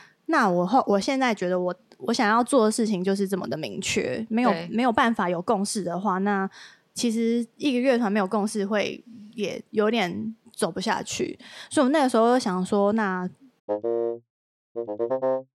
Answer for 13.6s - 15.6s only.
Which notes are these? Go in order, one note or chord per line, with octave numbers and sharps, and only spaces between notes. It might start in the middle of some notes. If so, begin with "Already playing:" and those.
G#2
A#2
A#2
G#2
A#2
C3
C3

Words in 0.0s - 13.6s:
那我后我现在觉得我我想要做的事情就是这么的明确，没有没有办法有共识的话，那其实一个乐团没有共识会也有点走不下去。所以我那个时候想说，那。